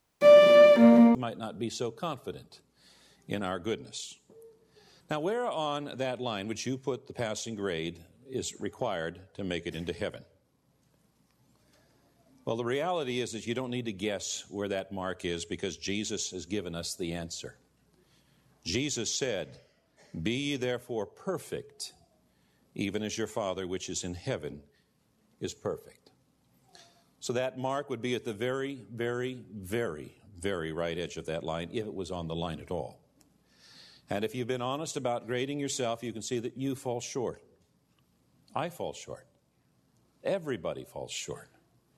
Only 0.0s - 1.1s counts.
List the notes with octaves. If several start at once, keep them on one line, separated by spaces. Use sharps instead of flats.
D5
A#3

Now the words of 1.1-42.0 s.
might not be so confident in our goodness. Now, where on that line would you put the passing grade is required to make it into heaven? Well, the reality is that you don't need to guess where that mark is because Jesus has given us the answer. Jesus said, Be ye therefore perfect, even as your Father which is in heaven is perfect. So that mark would be at the very, very, very, very right edge of that line, if it was on the line at all. And if you've been honest about grading yourself, you can see that you fall short. I fall short. Everybody falls short.